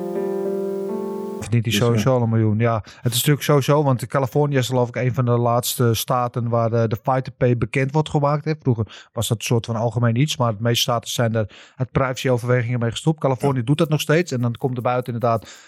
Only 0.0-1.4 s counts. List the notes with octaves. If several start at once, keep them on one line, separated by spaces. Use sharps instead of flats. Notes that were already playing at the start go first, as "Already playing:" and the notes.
Already playing: F3 G3
G3
G3
A3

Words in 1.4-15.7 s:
Verdient hij Dus, sowieso een miljoen. Ja, het is natuurlijk sowieso, want Californië is geloof ik een van de laatste staten waar de, de fighter pay bekend wordt gemaakt. Hè. Vroeger was dat een soort van algemeen iets, maar de meeste staten zijn er uit privacyoverwegingen mee gestopt. Californië doet dat nog steeds en dan komt er buiten inderdaad,